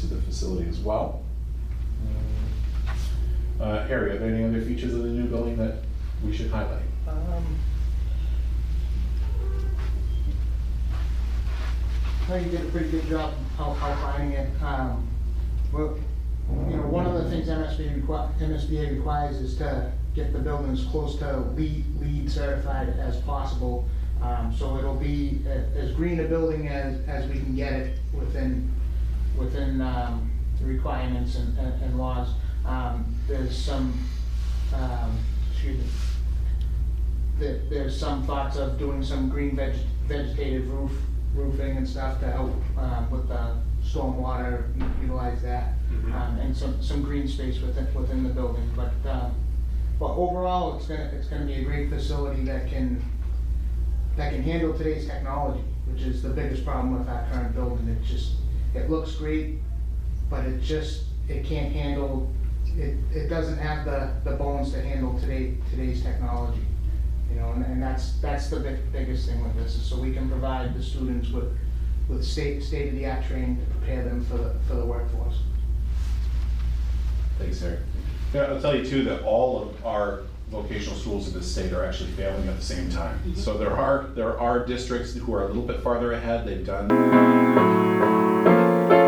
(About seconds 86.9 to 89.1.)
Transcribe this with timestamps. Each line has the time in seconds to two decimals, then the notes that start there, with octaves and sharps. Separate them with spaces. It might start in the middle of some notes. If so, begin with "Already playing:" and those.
Already playing: B2 G#3 C4 E4
87.12 B2 G#3 C4 E4
87.56 A2 F#3 A3
88.01 A2 F#3 A3
88.45 F3 A#3 C#4 F4 A4
88.90 C#4 F4 A4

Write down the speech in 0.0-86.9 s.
to the facility as well. Uh, Harry, are there any other features of the new building that we should highlight? Um, I think you did a pretty good job out- outlining it. Um, Well, you know, one of the things MSBA requi- MSBA requires is to get the buildings close to LEED, certified as possible. Um, So it'll be as green a building as, as we can get it within, within um, the requirements and, and and laws. Um, There's some, um, excuse me, there- there's some thoughts of doing some green veg- vegetative roof, roofing and stuff to help um, with the stormwater, utilize that, um, and some, some green space within, within the building. But, um, but overall, it's gonna, it's gonna be a great facility that can, that can handle today's technology, which is the biggest problem with our current building. It just, it looks great, but it just, it can't handle, it, it doesn't have the, the bones to handle today, today's technology. You know, and, and that's, that's the big, biggest thing with this, is so we can provide the students with, with state, state-of-the-art training to prepare them for the, for the workforce. Thanks, Harry. Yeah, I'll tell you too, that all of our vocational schools in the state are actually failing at the same time. Mm-hmm. So there are, there are districts who are a little bit farther ahead, they've done